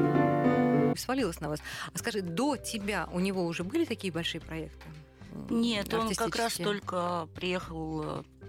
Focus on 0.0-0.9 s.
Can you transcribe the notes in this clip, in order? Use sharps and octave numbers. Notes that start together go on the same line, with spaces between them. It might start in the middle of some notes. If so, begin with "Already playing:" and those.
Already playing: D3 F3 B3 F4 F#4
D4 F4
B3
D3